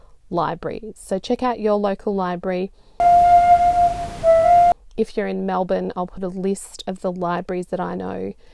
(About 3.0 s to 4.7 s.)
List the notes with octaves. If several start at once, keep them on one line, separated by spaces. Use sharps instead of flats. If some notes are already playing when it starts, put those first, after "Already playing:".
Already playing: F5
E5
F5